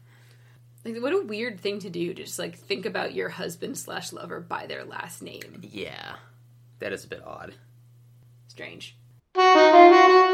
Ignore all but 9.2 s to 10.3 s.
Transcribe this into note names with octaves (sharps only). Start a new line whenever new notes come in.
F#4
D#4
F4
F#4
F#4